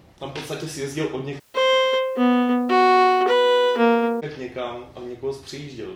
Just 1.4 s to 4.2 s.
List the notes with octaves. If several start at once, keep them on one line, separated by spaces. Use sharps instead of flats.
C5
B3
F#4
B4
A#3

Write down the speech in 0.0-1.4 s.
Tam v podstatě si jezdil od